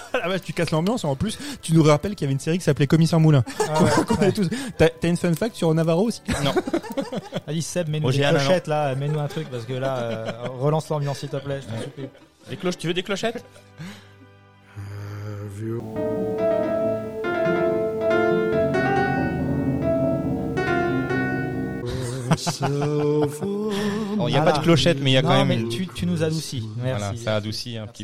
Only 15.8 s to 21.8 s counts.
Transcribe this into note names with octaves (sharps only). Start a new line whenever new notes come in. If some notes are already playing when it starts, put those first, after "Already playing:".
Already playing: A2 F#3 A3
A#1 D#4
F#3
A3 E4
D#4
A2 E4
A2
A3
A2 F4
E4
F3 F4
E4
A2
A3
E4
A2 F4
F3
F#1 E4
C3 F#4
G4
F#1 F#4
E2
F#1
C3
F#1 E4
E2
C2
D#3
F#4
C2 F4
C3
C2 F#4
D#3
C2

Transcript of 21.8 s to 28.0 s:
Il n'y a pas de clochettes, mais il y a Non, quand même tu, tu nous adoucis. Merci. Voilà, ça adoucit un Merci.